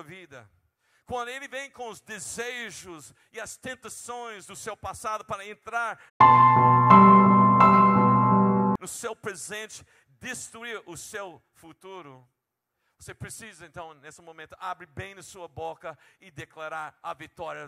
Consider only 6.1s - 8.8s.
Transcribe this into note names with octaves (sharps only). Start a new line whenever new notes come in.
B2 A5 C6
B2
G3 C6 E6
B2
G3 C6 E6
B2
G3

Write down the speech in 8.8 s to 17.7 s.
no seu presente, destruir o seu futuro, você precisa então, nesse momento, abrir bem a sua boca e declarar a vitória